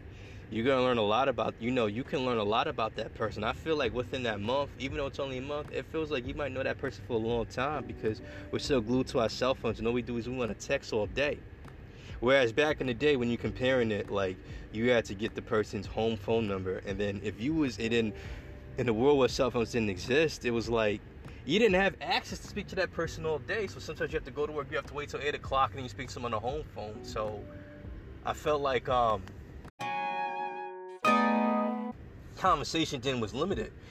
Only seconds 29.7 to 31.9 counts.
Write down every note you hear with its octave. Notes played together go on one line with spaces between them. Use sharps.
F#3 G#5
A3 B3 D#4 G#4 D5 D#6